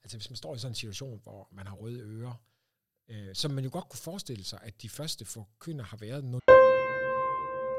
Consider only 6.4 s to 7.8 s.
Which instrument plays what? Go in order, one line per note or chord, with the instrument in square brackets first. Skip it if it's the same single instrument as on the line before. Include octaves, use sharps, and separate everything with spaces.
[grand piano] C5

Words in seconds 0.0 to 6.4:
Altså hvis man står i sådan en situation, hvor man har røde ører, øh, som man jo godt kunne forestille sig, at de første forkynder har været, når